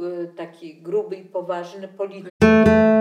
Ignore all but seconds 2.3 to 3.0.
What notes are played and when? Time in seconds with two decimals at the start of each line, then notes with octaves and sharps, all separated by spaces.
2.42 A3
2.66 A3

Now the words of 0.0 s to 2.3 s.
taki gruby i poważny, politykę